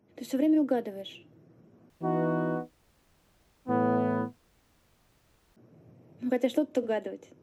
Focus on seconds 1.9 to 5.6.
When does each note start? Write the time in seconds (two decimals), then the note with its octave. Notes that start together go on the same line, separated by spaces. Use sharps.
2.02 E3 B3 D#4 F#4
3.67 A2 E3 B3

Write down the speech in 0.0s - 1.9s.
Ты все время угадываешь.